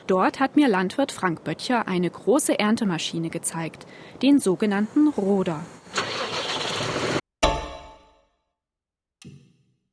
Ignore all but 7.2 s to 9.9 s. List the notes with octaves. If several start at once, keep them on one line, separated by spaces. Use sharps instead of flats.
D4 F4 A4 C#5